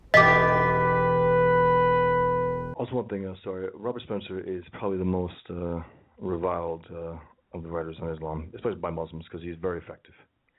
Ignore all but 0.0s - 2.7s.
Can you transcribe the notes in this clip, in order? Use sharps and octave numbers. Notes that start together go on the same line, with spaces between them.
E1 G4 B4 D#5 D6 B6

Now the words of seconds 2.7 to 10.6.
Also, one thing, uh, sorry, Robert Spencer is probably the most uh, reviled uh, of the writers on Islam, especially by Muslims, because he's very effective.